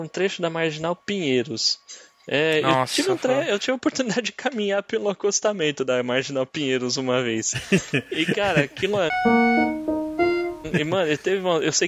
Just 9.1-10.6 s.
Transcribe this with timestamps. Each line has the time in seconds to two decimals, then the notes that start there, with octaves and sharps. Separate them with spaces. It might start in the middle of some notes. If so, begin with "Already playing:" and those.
Already playing: F#5
9.25 A#3
9.57 D#4
9.88 D#4
10.19 F4 F5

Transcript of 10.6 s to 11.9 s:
e, mano, eu, teve uma- eu sei